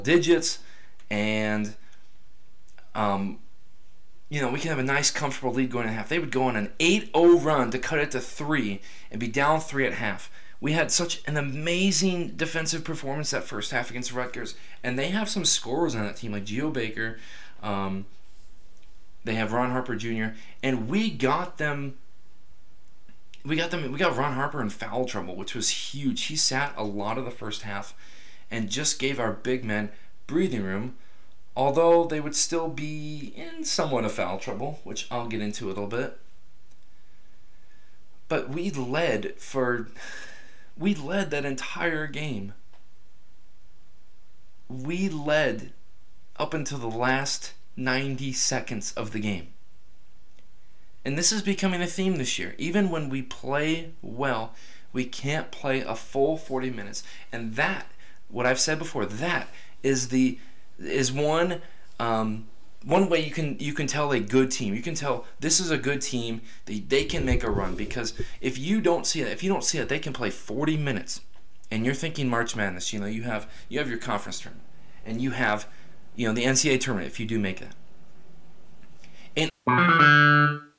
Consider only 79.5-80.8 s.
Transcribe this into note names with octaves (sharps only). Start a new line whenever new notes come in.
B2
F3
E3
D3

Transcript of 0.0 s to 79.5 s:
digits, and um, you know, we can have a nice, comfortable lead going to half." They would go on an 8-0 run to cut it to three and be down three at half. We had such an amazing defensive performance that first half against Rutgers, and they have some scorers on that team like Geo Baker. Um, they have Ron Harper Jr. and we got them we got them. We got Ron Harper in foul trouble, which was huge. He sat a lot of the first half, and just gave our big men breathing room. Although they would still be in somewhat of foul trouble, which I'll get into a little bit. But we led for, we led that entire game. We led up until the last 90 seconds of the game. And this is becoming a theme this year. Even when we play well, we can't play a full 40 minutes. And that, what I've said before, that is the is one um, one way you can you can tell a good team. You can tell this is a good team. They, they can make a run because if you don't see it, if you don't see it, they can play 40 minutes. And you're thinking March Madness. You know you have you have your conference tournament, and you have you know the NCAA tournament if you do make that in